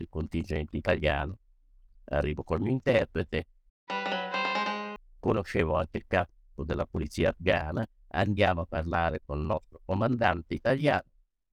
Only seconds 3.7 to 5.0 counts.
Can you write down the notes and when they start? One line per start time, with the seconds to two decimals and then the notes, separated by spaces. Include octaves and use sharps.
3.90 G3 B4
4.06 G3
4.12 F#3
4.33 G3 C5
4.45 G3
4.55 G#3
4.66 G#3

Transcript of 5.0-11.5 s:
conoscevo anche il capo della polizia afghana, andiamo a parlare con il nostro comandante italiano,